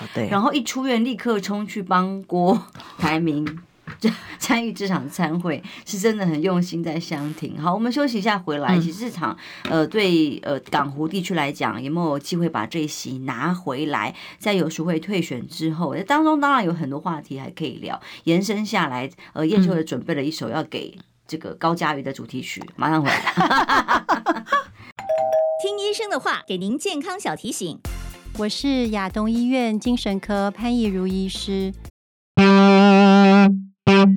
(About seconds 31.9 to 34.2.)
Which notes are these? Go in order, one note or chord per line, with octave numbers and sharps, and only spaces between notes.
G3
G3